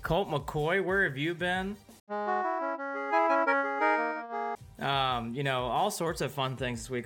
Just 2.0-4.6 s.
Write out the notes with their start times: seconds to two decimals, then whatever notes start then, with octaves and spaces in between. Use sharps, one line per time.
2.10 G#3
2.27 F#4
2.43 E4
2.61 C#4
2.78 C#4
2.94 G#4
3.12 E4 G#5
3.29 C#4 G#5
3.47 C#4 A#4
3.64 G#4
3.80 D#4 A#4
3.98 A#3
4.15 A#3
4.32 G#4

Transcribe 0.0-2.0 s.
Colt McCoy, where have you been?